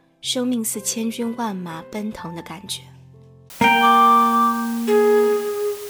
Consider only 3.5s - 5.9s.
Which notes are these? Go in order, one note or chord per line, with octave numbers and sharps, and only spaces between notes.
A#3 G5 A#5
D6
G#4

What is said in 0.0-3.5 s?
生命似千军万马奔腾的感觉。